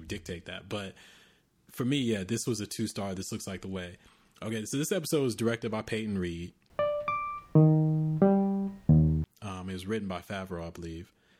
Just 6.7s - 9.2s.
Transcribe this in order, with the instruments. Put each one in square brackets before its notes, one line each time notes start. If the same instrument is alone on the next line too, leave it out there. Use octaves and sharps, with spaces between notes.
[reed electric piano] D5
D6
D#3
G3
D#2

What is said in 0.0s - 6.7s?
dictate that. But for me, yeah, this was a two star. This looks like the way. Okay, so this episode was directed by Peyton Reed.